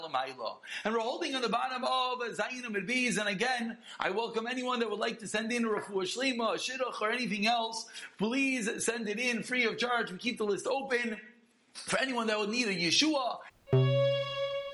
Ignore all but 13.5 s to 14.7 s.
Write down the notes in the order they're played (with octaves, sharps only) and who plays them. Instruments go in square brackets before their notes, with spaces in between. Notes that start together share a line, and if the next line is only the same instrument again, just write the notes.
[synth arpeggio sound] C3 [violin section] C#5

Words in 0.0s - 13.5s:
And we're holding on the bottom of Zayin Amid and again, I welcome anyone that would like to send in in a refuah shlema, shidduch, or anything else, please send it in free of charge. We keep the list open. For anyone that would need a Yeshua,